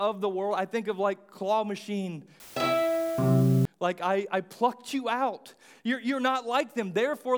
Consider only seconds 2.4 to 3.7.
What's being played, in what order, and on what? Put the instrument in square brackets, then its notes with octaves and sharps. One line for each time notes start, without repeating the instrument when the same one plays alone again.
[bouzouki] E4 E5
[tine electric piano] C3 F#3